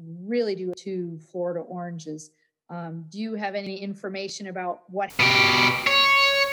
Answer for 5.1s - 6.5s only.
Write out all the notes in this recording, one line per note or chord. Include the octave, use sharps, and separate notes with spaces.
B2 G4
C#5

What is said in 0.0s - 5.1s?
really do to Florida oranges. Um, do you have any information about what